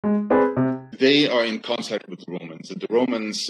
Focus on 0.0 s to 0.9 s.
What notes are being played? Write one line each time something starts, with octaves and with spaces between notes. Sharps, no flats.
G#3
C4 G#4 B4 D5
C3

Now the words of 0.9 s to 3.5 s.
they are in contact with the Romans. And the Romans,